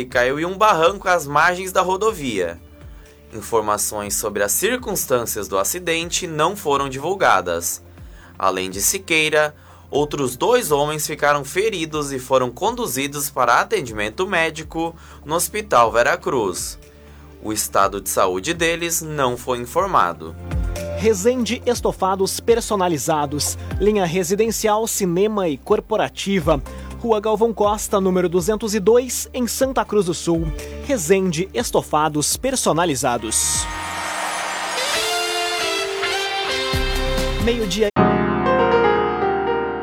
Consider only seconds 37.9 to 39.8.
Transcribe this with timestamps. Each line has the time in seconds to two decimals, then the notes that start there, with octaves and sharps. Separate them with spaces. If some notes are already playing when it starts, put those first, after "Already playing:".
37.96 D2 C3 F3 G#3 D#5
38.46 C5
38.59 A#4
38.71 A#4
38.84 G#4
38.96 G#4
39.22 G4
39.47 A#4